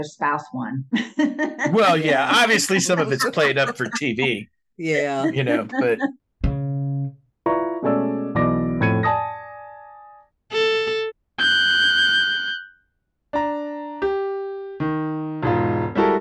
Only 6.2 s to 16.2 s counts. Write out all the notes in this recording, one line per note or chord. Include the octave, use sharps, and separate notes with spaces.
C#3
E4 F4 B4 D5 A#5 C#6
B2 G#3 A3 C#4 D5 E6
B1 E3 D5 D6 A#6
F2 A2 F3 G#6 C#7 D#7
D5 G#5 A5 D#6 A#6
A4
F#6 G6
D4 A#5
G4
D#3
E1 G#2 F4
G3 G#3 E4 F#4 A4 A#4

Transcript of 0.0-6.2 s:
spouse won. well, yeah, obviously some of it's played up for TV. Yeah. You know, but